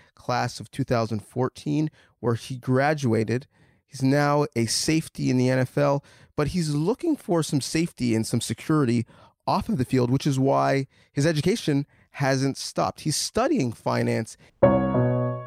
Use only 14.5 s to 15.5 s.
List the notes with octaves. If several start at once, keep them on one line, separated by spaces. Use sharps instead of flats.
C2 C#5
B2